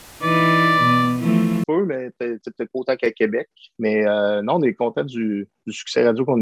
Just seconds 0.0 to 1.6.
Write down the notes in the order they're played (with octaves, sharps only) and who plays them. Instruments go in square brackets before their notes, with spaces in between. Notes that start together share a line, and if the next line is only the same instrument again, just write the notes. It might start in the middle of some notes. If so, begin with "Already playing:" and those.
[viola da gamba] E3 D#4 B4 [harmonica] D5
[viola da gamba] B2 B3
E3 F3 A3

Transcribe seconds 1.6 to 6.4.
peu, mais peut-être pas autant qu'à Québec. Mais non, on est content du, du succès radio qu'on